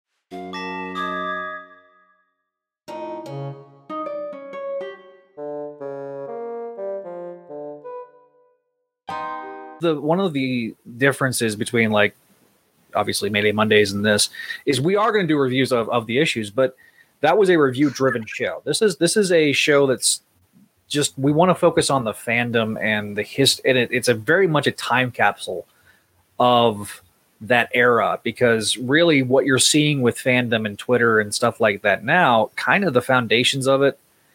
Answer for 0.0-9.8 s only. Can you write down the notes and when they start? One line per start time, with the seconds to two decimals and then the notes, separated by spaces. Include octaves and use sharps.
0.32 F#2 F5
0.53 A#4 A5 D6 A#6 B6
0.95 D#5 D6 D#6 G#6
2.88 F2 A2 D#4
3.26 C#3 C#4
3.90 D#4
4.06 D5
4.33 C#4
4.53 C#5
4.81 G4
5.37 D3
5.80 C#3
6.28 A#3
6.77 G3
7.04 F3
7.49 D3
7.84 B4
9.09 B3 D#4 G5 C6
9.41 G4